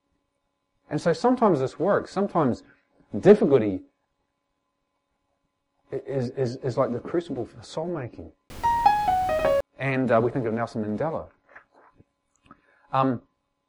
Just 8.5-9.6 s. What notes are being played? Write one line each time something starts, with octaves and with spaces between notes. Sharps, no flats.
A#5
G#5
F#5
D#5
D#5
C#5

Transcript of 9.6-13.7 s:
And uh, we think of Nelson Mandela. Um,